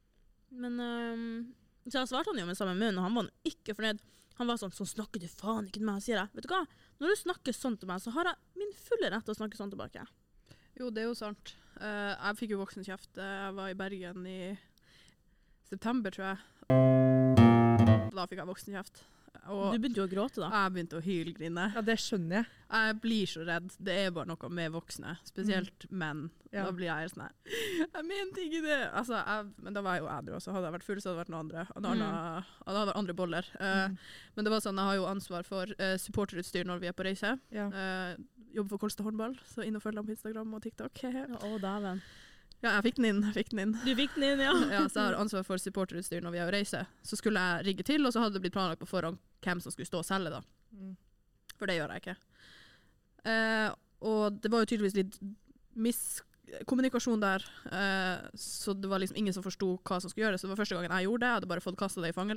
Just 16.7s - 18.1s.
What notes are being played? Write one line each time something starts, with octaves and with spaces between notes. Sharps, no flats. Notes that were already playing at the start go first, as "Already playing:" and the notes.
Already playing: C3
A#2
A#2
A2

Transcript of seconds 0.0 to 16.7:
Men um, Så jeg svarte han jo med samme munn, og han var ikke fornøyd. Han var sånn Sånn snakker du faen ikke til meg, sier jeg. Vet du hva, når du snakker sånn til meg, så har jeg min fulle rett til å snakke sånn tilbake. Jo, det er jo sant. Uh, jeg fikk jo voksenkjeft. Jeg var i Bergen i september, tror jeg.